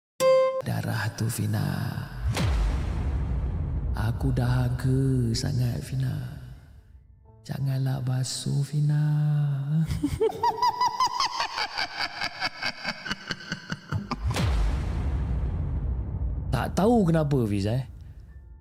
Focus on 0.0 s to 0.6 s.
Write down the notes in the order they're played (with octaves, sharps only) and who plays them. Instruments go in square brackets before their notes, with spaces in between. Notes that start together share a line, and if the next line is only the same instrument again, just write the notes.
[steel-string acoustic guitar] C5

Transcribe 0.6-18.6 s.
darah tu Fina. Aku dahaga sangat Fina. Janganlah basuh Fina Tak tahu kenapa Fiz eh